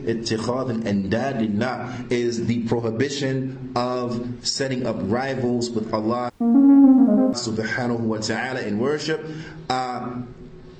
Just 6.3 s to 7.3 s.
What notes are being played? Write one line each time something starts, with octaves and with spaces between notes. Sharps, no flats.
A#3
C#4
C#4
C4
A#3
G#3
C4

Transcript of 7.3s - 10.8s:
Subhanahu wa Ta'ala in worship. Uh,